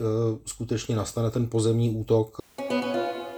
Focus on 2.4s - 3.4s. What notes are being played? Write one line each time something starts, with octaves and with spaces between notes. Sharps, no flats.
C#4
B3
C#4
F4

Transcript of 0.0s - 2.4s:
eh, skutečně nastane ten pozemní útok